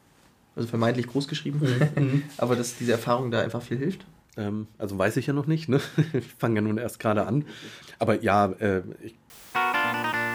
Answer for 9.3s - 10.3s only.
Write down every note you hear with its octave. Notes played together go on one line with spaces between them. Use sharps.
B3 F#4 A#4
D4 F4
A#2
D4
D#4
A#2 D4